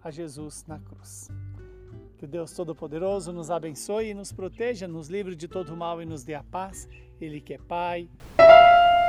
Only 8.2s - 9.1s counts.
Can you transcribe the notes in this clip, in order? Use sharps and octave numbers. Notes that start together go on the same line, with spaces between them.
E5
F5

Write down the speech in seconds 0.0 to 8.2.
a Jesus na cruz. Que o Deus Todo-Poderoso nos abençoe e nos proteja, nos livre de todo mal e nos dê a paz. Ele que é Pai,